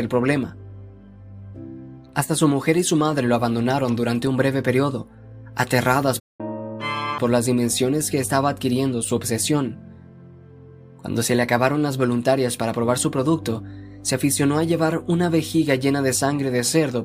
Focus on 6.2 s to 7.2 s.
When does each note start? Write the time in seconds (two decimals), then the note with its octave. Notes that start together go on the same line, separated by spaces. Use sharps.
6.40 A2 D#4
6.80 D3 C6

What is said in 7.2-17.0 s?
por las dimensiones que estaba adquiriendo su obsesión. Cuando se le acabaron las voluntarias para probar su producto, se aficionó a llevar una vejiga llena de sangre de cerdo